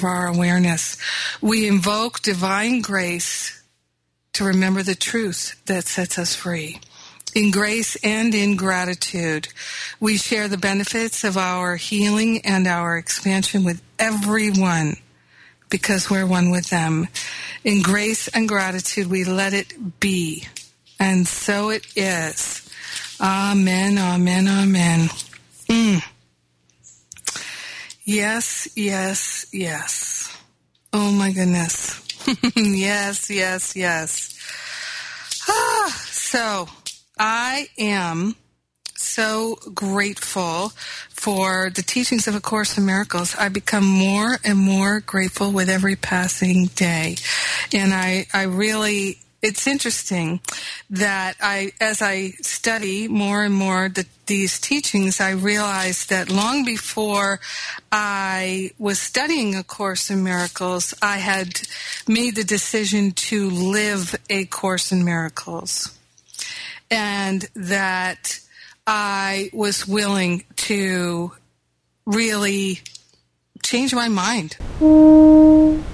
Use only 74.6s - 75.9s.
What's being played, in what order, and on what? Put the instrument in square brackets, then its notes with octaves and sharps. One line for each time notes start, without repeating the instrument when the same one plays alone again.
[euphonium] D#4